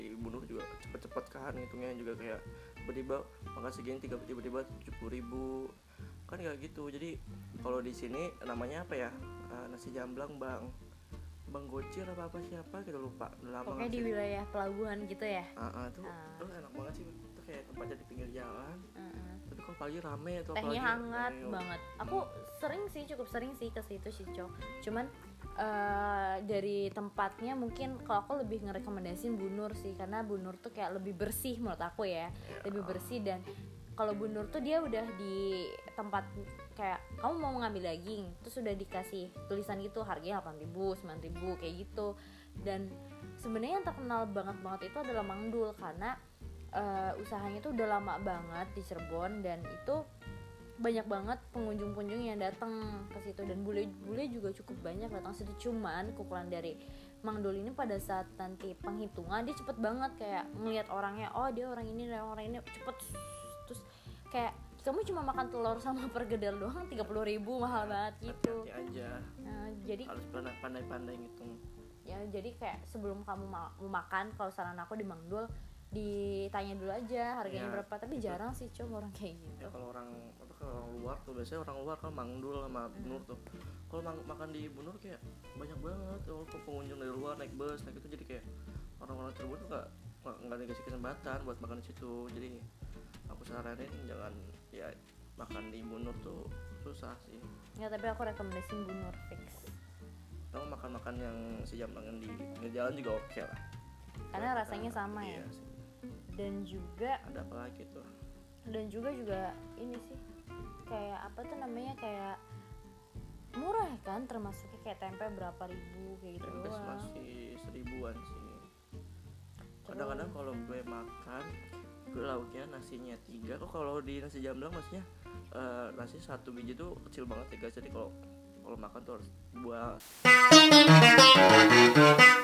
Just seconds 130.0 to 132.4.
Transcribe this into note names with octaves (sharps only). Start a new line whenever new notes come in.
B3
D#4
D4
D#3
A#3
C4
F#2
G#2
A#2
D3
B3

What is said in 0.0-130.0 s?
dibunuh juga cepet-cepet kan ngitungnya juga kayak tiba-tiba makan segini tiga tiba-tiba tujuh puluh ribu. Kan nggak gitu. Jadi kalau di sini namanya apa ya? Eh, nasi jamblang bang. Bang gocir apa apa siapa kita lupa. Udah lama pokoknya di wilayah pelabuhan gitu ya? Ah, ah, tuh, Ah. tuh enak banget sih itu kayak tempatnya di pinggir jalan. Heeh. Kalau pagi rame tuh tehnya hangat ayo. banget aku sering sih cukup sering sih ke situ sih Cok. cuman eh, dari tempatnya mungkin kalau aku lebih ngerekomendasin Bu Nur sih karena Bu Nur tuh kayak lebih bersih menurut aku ya lebih bersih dan kalau Bu Nur tuh dia udah di tempat kayak kamu mau ngambil daging terus udah dikasih tulisan gitu harganya 8.000, 9.000 kayak gitu dan sebenarnya yang terkenal banget banget itu adalah Mangdul karena eh, usahanya tuh udah lama banget di Cirebon dan itu banyak banget pengunjung-pengunjung yang datang ke situ. Dan bule-bule juga cukup banyak datang situ. Cuman kekurangan dari Mang Dul ini pada saat nanti penghitungan dia cepet banget kayak ngelihat orangnya oh dia orang ini dan orang ini cepet. Terus kayak kamu cuma makan telur sama pergedel doang 30.000 ribu mahal banget gitu. hati aja. Nah, jadi harus pandai- pandai-pandai ngitung. Ya jadi kayak sebelum kamu ma- mau makan kalau saran aku di Mang Dul ditanya dulu aja harganya Ya, berapa. Tapi itu. jarang sih cuma orang kayak gitu. Ya kalau orang apa kalau orang luar tuh biasanya orang luar kan mangdul sama bunur tuh. Kalau makan di bunur kayak banyak banget walaupun pengunjung dari luar naik bus naik itu jadi kayak orang-orang Cirebon tuh nggak nggak dikasih kesempatan buat makan di situ. Jadi aku saranin jangan ya makan di bunur tuh susah sih. Ya tapi aku rekomendasiin Bu Nur fix. Kamu makan-makan yang si jam tangan di jalan juga oke lah. Karena rasanya sama ya. iya sih. Dan juga ada apa lagi tuh? Dan juga juga ini sih kayak apa tuh namanya kayak murah kan termasuknya kayak tempe berapa ribu kayak gitu tempe doang. masih seribuan sih. Kadang-kadang kalau gue makan gue lauknya nasinya tiga. Kok kalau di nasi jamblang maksudnya eh, nasi satu biji tuh kecil banget ya guys. Jadi kalau kalau makan tuh harus dua